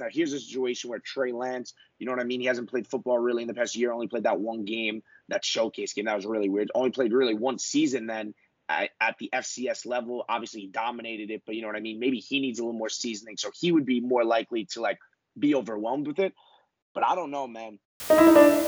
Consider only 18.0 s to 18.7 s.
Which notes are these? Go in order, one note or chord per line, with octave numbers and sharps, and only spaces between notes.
D#4
E4
D#4
D4